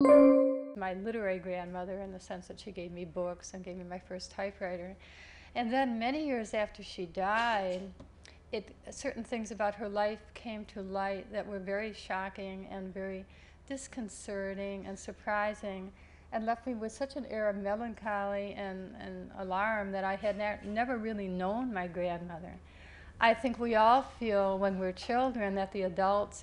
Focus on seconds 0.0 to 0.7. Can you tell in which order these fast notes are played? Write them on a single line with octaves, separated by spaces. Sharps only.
C#4 C5 D5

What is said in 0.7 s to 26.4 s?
my literary grandmother in the sense that she gave me books and gave me my first typewriter. And then many years after she died, it, certain things about her life came to light that were very shocking and very disconcerting and surprising and left me with such an air of melancholy and, and alarm that I had ne- never really known my grandmother. I think we all feel when we're children that the adults